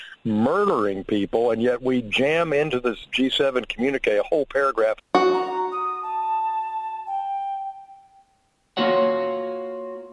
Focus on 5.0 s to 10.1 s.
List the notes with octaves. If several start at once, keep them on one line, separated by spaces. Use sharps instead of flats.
F#4
A#5
D#6
A5
G5
A#3 F4 F#4 C#5 F#5